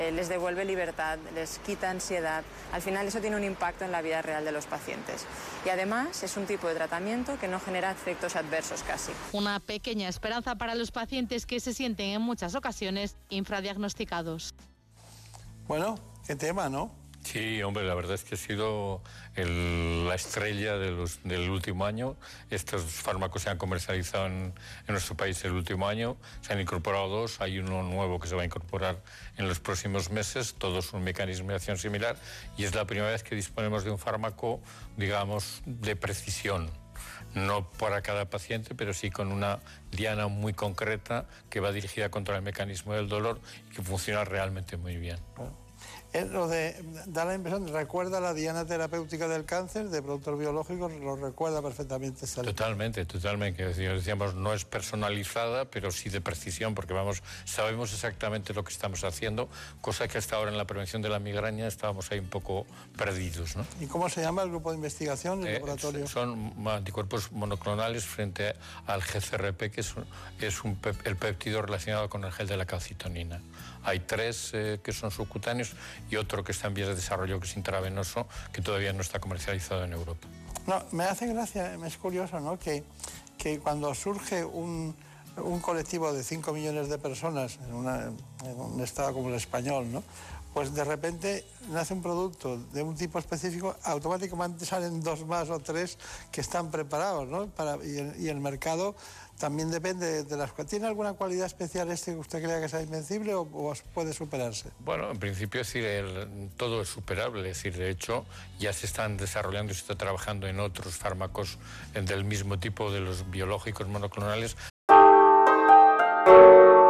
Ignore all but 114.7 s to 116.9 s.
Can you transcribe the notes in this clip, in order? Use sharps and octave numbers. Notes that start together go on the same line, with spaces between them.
A3 D#4 G4
D#4 C5
G5
F5
F#3 A3 A#3